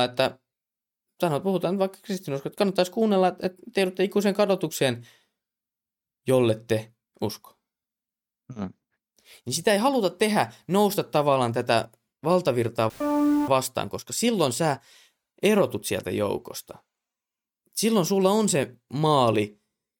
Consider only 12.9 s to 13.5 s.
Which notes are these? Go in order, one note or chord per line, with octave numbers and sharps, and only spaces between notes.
D4